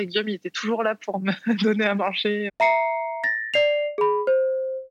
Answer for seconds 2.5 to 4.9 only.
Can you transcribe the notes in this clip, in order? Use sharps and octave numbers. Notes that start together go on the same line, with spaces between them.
E5 A#5 C7 C#7
A6 A#6
D5 C7 F7
G#4 B5
C5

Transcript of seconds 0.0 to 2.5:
Et Guillaume, il était toujours là pour me donner à manger.